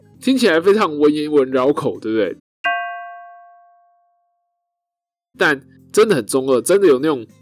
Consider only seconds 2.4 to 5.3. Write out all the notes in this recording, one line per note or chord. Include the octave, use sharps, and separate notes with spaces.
F5 C#6 G6 B6 D#7 F7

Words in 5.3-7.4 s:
但真的很中二，真的有那种